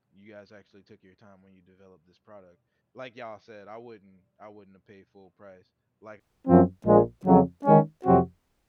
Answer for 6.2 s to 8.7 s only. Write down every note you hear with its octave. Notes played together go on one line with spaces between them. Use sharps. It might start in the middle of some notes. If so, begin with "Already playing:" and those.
F#2 F3 C4
A#1 A#2 F3 G#3
F2 C#3 F#3
D#3 G#3 C#4
F2 C3 F#3 C4 F#4